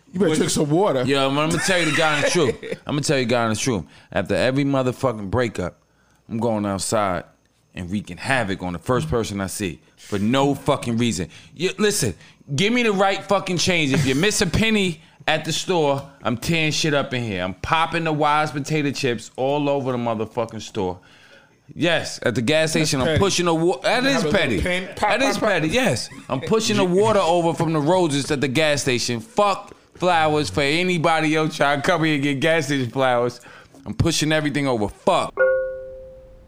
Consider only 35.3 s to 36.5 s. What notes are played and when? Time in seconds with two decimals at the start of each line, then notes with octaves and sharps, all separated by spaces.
35.37 G4 C5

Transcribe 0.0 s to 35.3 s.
You better drink some water. Yo, I'm gonna tell you the guy in the truth. I'm gonna tell you the guy in the truth. After every motherfucking breakup, I'm going outside and wreaking havoc on the first person I see for no fucking reason. You, listen, give me the right fucking change. If you miss a penny at the store, I'm tearing shit up in here. I'm popping the wise potato chips all over the motherfucking store. Yes, at the gas station, I'm pushing the water. That is have a little petty. pop, That is pop, pop. petty. Yes, I'm pushing the water over from the roses at the gas station. Fuck flowers for anybody else trying to come here and get gas station flowers. I'm pushing everything over. Fuck.